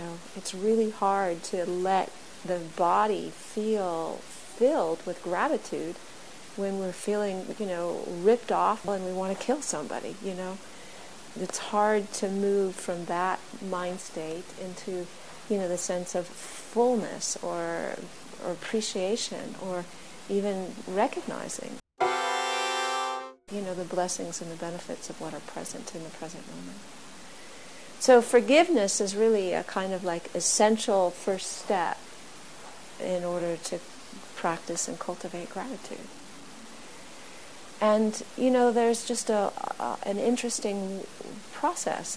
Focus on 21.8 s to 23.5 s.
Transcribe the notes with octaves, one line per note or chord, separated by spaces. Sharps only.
C4 F#4 G4 A4 B4 F5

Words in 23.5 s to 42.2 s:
you know, the blessings and the benefits of what are present in the present moment. So forgiveness is really a kind of like essential first step in order to practice and cultivate gratitude. And you know, there's just a, a, an interesting process